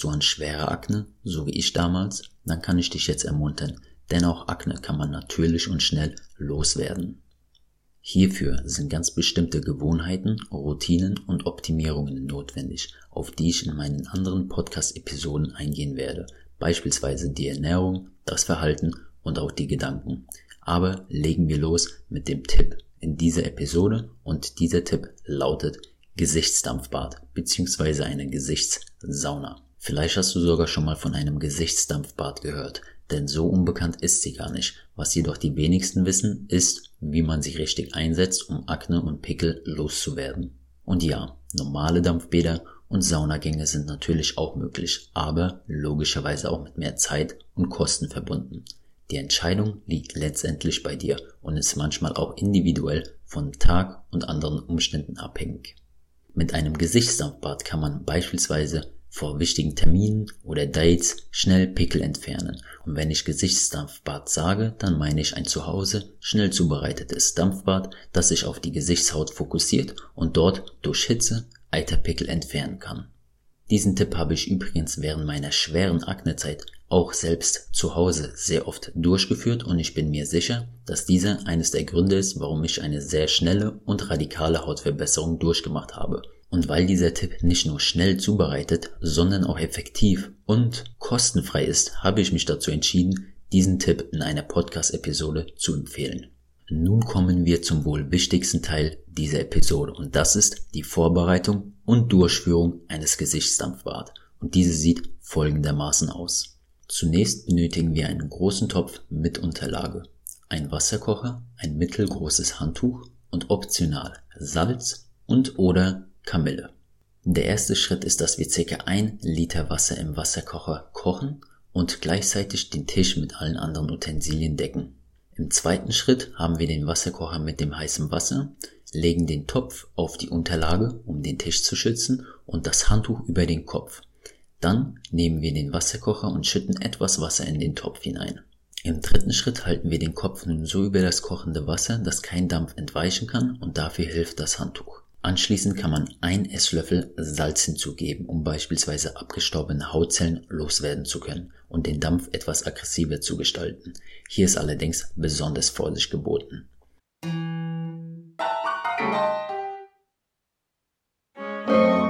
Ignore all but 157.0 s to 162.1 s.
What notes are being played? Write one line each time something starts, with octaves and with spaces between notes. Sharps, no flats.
E3
E5 G5 A5 A#5 F#6
A#5 C#6 D6 F#6
F5 F#5 A#5 D#6 F#6
D2 C#3 G3 A4 B6 D7
D#5 G5 A5 C6
G4
G#3 C#4
F#2 A3 C4 C#4 C5 D#5 C#6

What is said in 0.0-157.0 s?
du an schwerer Akne, so wie ich damals, dann kann ich dich jetzt ermuntern, denn auch Akne kann man natürlich und schnell loswerden. Hierfür sind ganz bestimmte Gewohnheiten, Routinen und Optimierungen notwendig, auf die ich in meinen anderen Podcast-Episoden eingehen werde, beispielsweise die Ernährung, das Verhalten und auch die Gedanken. Aber legen wir los mit dem Tipp in dieser Episode und dieser Tipp lautet Gesichtsdampfbad bzw. eine Gesichtssauna. Vielleicht hast du sogar schon mal von einem Gesichtsdampfbad gehört, denn so unbekannt ist sie gar nicht. Was jedoch die wenigsten wissen, ist, wie man sie richtig einsetzt, um Akne und Pickel loszuwerden. Und ja, normale Dampfbäder und Saunagänge sind natürlich auch möglich, aber logischerweise auch mit mehr Zeit und Kosten verbunden. Die Entscheidung liegt letztendlich bei dir und ist manchmal auch individuell von Tag und anderen Umständen abhängig. Mit einem Gesichtsdampfbad kann man beispielsweise vor wichtigen Terminen oder Dates schnell Pickel entfernen. Und wenn ich Gesichtsdampfbad sage, dann meine ich ein zu Hause schnell zubereitetes Dampfbad, das sich auf die Gesichtshaut fokussiert und dort durch Hitze Eiterpickel entfernen kann. Diesen Tipp habe ich übrigens während meiner schweren Aknezeit auch selbst zu Hause sehr oft durchgeführt und ich bin mir sicher, dass dieser eines der Gründe ist, warum ich eine sehr schnelle und radikale Hautverbesserung durchgemacht habe. Und weil dieser Tipp nicht nur schnell zubereitet, sondern auch effektiv und kostenfrei ist, habe ich mich dazu entschieden, diesen Tipp in einer Podcast-Episode zu empfehlen. Nun kommen wir zum wohl wichtigsten Teil dieser Episode und das ist die Vorbereitung und Durchführung eines Gesichtsdampfbad. Und diese sieht folgendermaßen aus. Zunächst benötigen wir einen großen Topf mit Unterlage, ein Wasserkocher, ein mittelgroßes Handtuch und optional Salz und oder Kamille. Der erste Schritt ist, dass wir ca. 1 Liter Wasser im Wasserkocher kochen und gleichzeitig den Tisch mit allen anderen Utensilien decken. Im zweiten Schritt haben wir den Wasserkocher mit dem heißen Wasser, legen den Topf auf die Unterlage, um den Tisch zu schützen, und das Handtuch über den Kopf. Dann nehmen wir den Wasserkocher und schütten etwas Wasser in den Topf hinein. Im dritten Schritt halten wir den Kopf nun so über das kochende Wasser, dass kein Dampf entweichen kann und dafür hilft das Handtuch. Anschließend kann man ein Esslöffel Salz hinzugeben, um beispielsweise abgestorbene Hautzellen loswerden zu können und den Dampf etwas aggressiver zu gestalten. Hier ist allerdings besonders Vorsicht geboten.